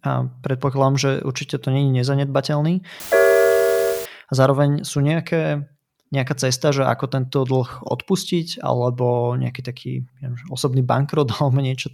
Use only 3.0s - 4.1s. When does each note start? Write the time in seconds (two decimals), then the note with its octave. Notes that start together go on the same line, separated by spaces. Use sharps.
3.12 G4 A#4 C#5 E5